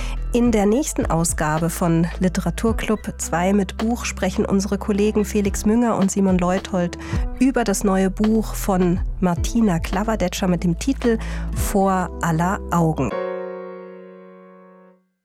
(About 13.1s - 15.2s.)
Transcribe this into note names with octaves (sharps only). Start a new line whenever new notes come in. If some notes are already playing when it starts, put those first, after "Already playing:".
F#3 F#4 A#4 C5 C#5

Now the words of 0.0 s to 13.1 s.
In der nächsten Ausgabe von Literaturclub 2 mit Buch sprechen unsere Kollegen Felix Münger und Simon Leuthold über das neue Buch von Martina Klavadetscher mit dem Titel Vor aller Augen.